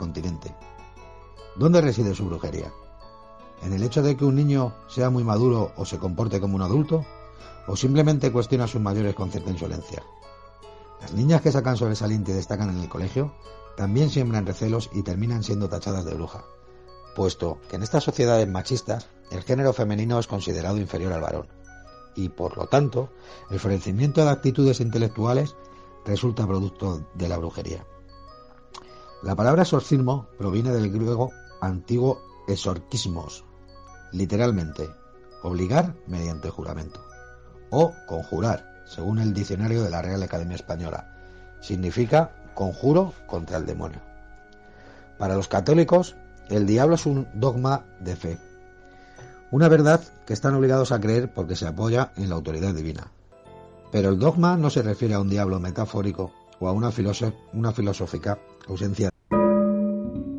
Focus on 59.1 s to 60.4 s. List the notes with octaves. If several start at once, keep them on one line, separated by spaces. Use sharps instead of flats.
G#3 F4 A4 D5
B3
C#4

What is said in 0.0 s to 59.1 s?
continente. ¿Dónde reside su brujería? ¿En el hecho de que un niño sea muy maduro o se comporte como un adulto? ¿O simplemente cuestiona a sus mayores con cierta insolencia? Las niñas que sacan sobresaliente y destacan en el colegio también siembran recelos y terminan siendo tachadas de bruja, puesto que en estas sociedades machistas el género femenino es considerado inferior al varón, y por lo tanto el florecimiento de actitudes intelectuales resulta producto de la brujería. La palabra exorcismo proviene del griego antiguo exorquismos, literalmente obligar mediante juramento, o conjurar, según el diccionario de la Real Academia Española. Significa conjuro contra el demonio. Para los católicos, el diablo es un dogma de fe, una verdad que están obligados a creer porque se apoya en la autoridad divina. Pero el dogma no se refiere a un diablo metafórico o a una, filosófica ausencia